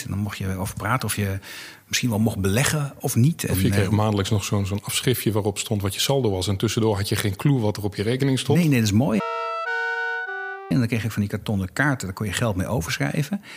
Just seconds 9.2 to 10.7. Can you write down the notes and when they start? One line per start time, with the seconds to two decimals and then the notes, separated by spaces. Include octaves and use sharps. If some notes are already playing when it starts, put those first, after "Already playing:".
Already playing: A#4 E5
9.66 A#4 F#5
9.96 F#5
10.27 G4 F#5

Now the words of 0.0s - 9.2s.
En dan mocht je over praten of je misschien wel mocht beleggen of niet. Of je kreeg maandelijks nog zo'n zo'n afschriftje waarop stond wat je saldo was. En tussendoor had je geen clue wat er op je rekening stond. Nee, nee, dat is mooi.